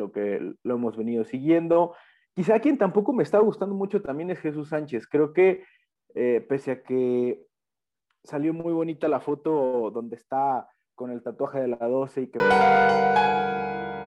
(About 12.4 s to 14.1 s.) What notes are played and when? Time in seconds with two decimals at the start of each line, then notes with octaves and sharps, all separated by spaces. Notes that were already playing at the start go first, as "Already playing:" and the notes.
Already playing: D3 G3 A#4 B4
12.50 F#5
12.61 F5
12.89 F#5
13.16 G#5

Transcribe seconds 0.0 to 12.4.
lo que lo hemos venido siguiendo. Quizá quien tampoco me está gustando mucho también es Jesús Sánchez. Creo que eh, pese a que salió muy bonita la foto donde está con el tatuaje de la 12 y que